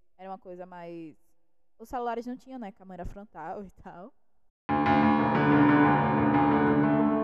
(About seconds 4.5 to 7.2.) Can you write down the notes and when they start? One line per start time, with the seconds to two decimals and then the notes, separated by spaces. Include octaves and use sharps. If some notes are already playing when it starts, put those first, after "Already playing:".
4.69 D2
4.86 D2
5.03 D2
5.19 E1
5.35 D3
5.52 E1
5.69 D3
5.85 D2
6.01 E1
6.17 E1
6.34 D2
6.51 D3
6.67 D3
6.83 A3
7.00 A3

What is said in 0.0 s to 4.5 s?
era uma coisa mais. Os celulares não tinham, né? Câmera frontal e tal.